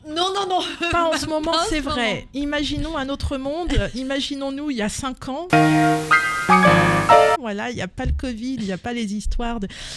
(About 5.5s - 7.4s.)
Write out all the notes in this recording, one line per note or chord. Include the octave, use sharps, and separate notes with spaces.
D#3 A#4 F5 D#7
D#6 F6 G6 B6 C7
F#3 G#5 D6 D#6 C#7
G#1 F3 D5 D6 G#6
A4 D5 D#5 F5 A#5 E6